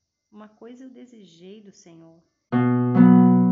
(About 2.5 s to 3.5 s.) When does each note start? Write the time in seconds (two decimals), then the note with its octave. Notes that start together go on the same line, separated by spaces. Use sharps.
2.52 B2
2.95 F#3 B3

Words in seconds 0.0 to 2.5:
Uma coisa eu desejei do Senhor